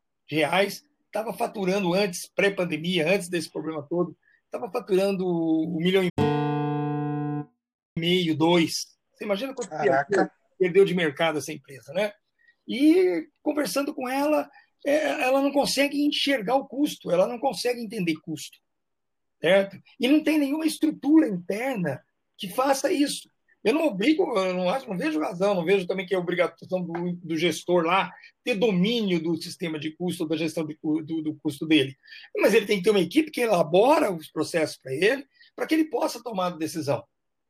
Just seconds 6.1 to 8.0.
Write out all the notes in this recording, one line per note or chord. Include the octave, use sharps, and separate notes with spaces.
D3 A#3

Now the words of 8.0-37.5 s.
meio, dois. Você imagina quanto perdeu, perdeu de mercado essa empresa, né? E conversando com ela, ela não consegue enxergar o custo, ela não consegue entender custo, certo? E não tem nenhuma estrutura interna que faça isso. Eu não obrigo, eu não acho, não vejo razão, não vejo também que é obrigação do, do gestor lá ter domínio do sistema de custo, da gestão de, do, do, custo dele. Mas ele tem que ter uma equipe que elabora os processos para ele, para que ele possa tomar a decisão.